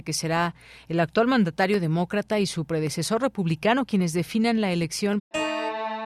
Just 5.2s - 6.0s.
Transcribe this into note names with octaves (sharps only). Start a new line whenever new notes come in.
A3 D#4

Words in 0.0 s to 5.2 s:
que será el actual mandatario demócrata y su predecesor republicano quienes definan la elección